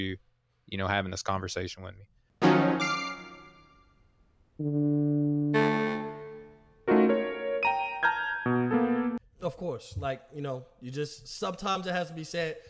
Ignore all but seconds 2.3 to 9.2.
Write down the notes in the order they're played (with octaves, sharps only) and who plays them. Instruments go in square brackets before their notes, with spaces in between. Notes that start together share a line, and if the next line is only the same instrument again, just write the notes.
[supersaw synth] D#3 F3 F#3 C#4 D#4
D6 F6 C7
[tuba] D3
[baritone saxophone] A3
[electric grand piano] A3 C#4 D#4 F4 F#4 A#4
A#4 C#5
G5 A#5 D#7
A5 A#5 F6 G6 G#6
B2
A#3 B3 A4